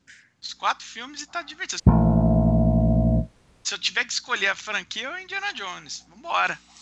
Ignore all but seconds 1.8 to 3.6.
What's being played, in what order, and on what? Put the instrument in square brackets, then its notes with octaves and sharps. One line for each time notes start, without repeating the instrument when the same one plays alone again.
[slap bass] A#1 E3 A3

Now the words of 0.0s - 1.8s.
Os quatro filmes e tá divertido.